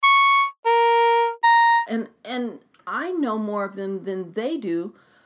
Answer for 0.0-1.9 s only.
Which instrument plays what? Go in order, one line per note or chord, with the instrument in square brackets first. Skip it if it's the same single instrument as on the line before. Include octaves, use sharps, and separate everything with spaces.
[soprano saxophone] C#6
A#4
A#5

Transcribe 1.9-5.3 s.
And and I know more of them than they do.